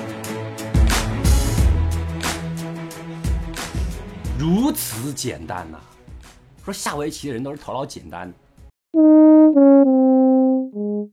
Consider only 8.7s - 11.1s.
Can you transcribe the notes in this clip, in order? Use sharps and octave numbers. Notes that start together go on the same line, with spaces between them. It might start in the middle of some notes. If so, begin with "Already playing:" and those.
D#4
C#4
C4
G#3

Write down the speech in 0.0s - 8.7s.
如此简单呐！说下围棋的人都是头脑简单，